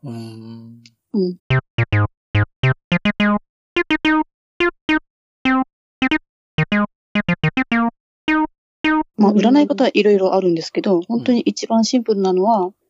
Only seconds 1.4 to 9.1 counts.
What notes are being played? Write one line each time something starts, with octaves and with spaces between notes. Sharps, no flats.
C3
A#2
G#2
G#2
C3
F3
G#3
G#3
F4
D#4
D#4
F4
D#4
C4
C4
D#4
D#3
G#3
G#3
F3
D#3
C4
A#3
D#4
D#4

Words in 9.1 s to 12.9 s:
まあ、うん占い方はいろいろあるんですけど、本当に一番シンプルなのは、